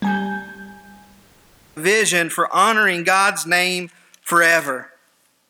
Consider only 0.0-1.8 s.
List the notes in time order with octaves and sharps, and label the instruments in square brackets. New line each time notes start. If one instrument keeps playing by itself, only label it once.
[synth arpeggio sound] G3 G#5 G6